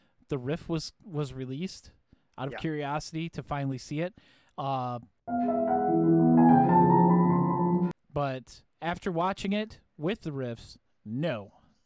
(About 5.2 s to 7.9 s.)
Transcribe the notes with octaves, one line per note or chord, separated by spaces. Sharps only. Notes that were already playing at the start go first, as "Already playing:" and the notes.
B3 F5
G#3
E5
G#3
F#5
G#3
E3
E3
B3
B3 G#5
C#3 G5
F3 A5
C#3
A#5
F3
F3 B5
C#3
C6
C#3
F3 B5
F#3